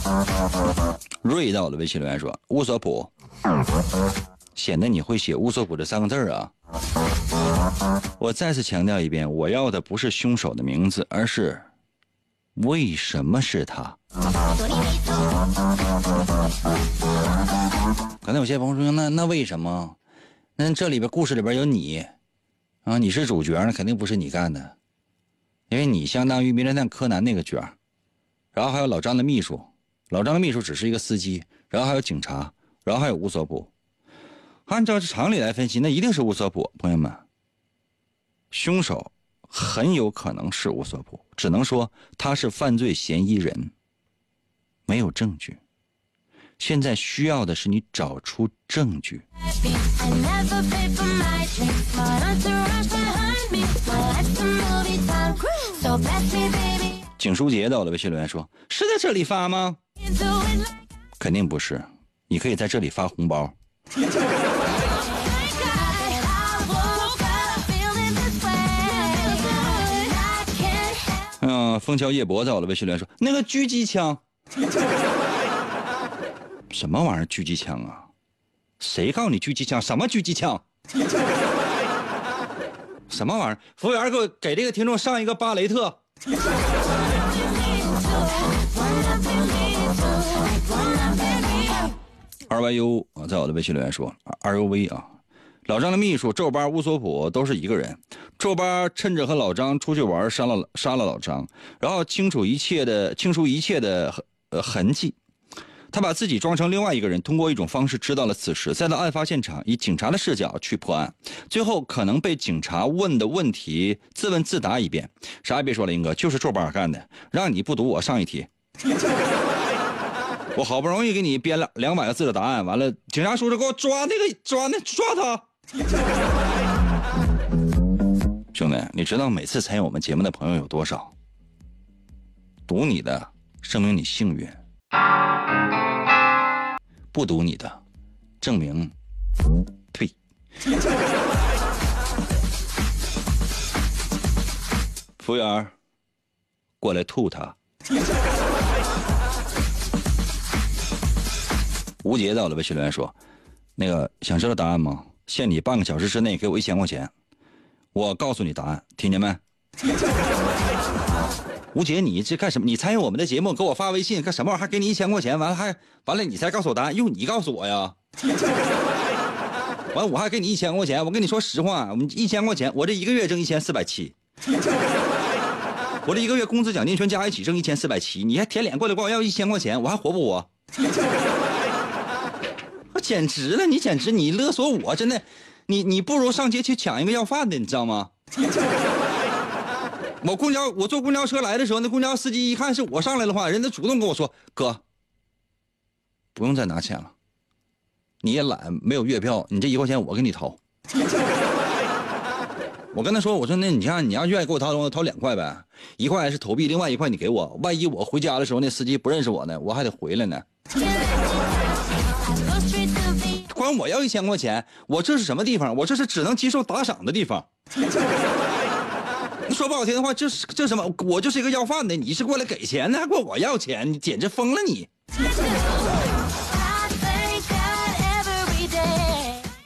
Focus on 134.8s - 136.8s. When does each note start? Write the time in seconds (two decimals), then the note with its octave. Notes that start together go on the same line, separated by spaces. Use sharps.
134.93 D3 F#3 G3 A#3 C#4
135.48 G#2 C#3 D#4
135.72 C3 A3
136.07 C4 D4 E5 G#5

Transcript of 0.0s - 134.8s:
瑞到了，微信留言说：“乌索普，显得你会写乌索普这三个字啊。”我再次强调一遍，我要的不是凶手的名字，而是为什么是他。刚才有些朋友说：“那那为什么？那这里边故事里边有你啊，你是主角，那肯定不是你干的，因为你相当于名侦探柯南那个角然后还有老张的秘书，老张的秘书只是一个司机，然后还有警察，然后还有乌索普。按照常理来分析，那一定是乌索普。朋友们，凶手很有可能是乌索普，只能说他是犯罪嫌疑人，没有证据。现在需要的是你找出证据。景书杰到了，微信留言说：“是在这里发吗？”肯定不是，你可以在这里发红包。嗯，枫桥夜泊到了，微信留言说：“那个狙击枪，什么玩意儿？狙击枪啊？谁告诉你狙击枪？什么狙击枪？什么玩意儿？服务员，给我给这个听众上一个巴雷特。” 二 yu 啊，在我的微信留言说二 u v 啊，老张的秘书皱巴乌索普都是一个人。皱巴趁着和老张出去玩，杀了杀了老张，然后清除一切的清除一切的呃痕迹。他把自己装成另外一个人，通过一种方式知道了此事，再到案发现场，以警察的视角去破案，最后可能被警察问的问题自问自答一遍。啥也别说了，英哥就是皱巴干的， 让你不读我上一题。我好不容易给你编了两百个字的答案，完了，警察叔叔给我抓那个抓那抓他。兄弟，你知道每次参与我们节目的朋友有多少？读你的，证明你幸运；